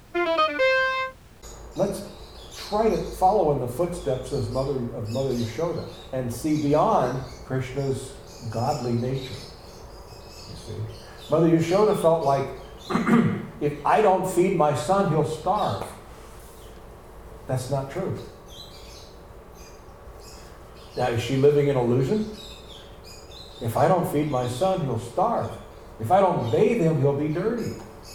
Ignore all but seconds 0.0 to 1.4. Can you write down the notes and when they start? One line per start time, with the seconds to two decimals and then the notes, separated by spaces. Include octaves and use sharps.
0.14 F4
0.25 E4
0.37 D#5
0.48 D4
0.59 C5